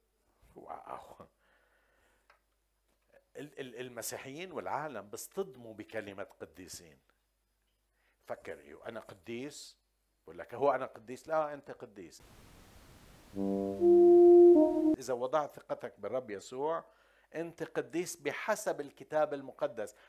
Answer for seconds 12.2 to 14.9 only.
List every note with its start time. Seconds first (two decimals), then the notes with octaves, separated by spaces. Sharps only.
13.36 G2
13.80 F4
14.55 D#4